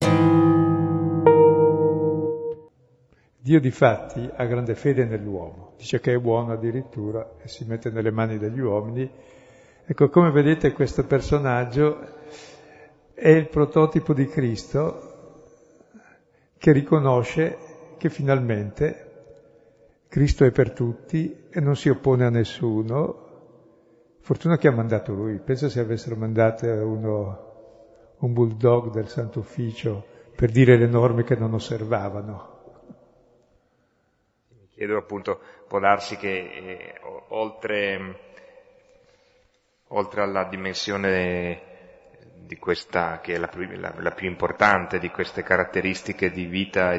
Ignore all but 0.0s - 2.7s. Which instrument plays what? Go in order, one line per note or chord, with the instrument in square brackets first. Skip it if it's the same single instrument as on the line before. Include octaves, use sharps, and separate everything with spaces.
[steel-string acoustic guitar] G#2 D#3 E3
[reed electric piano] A#4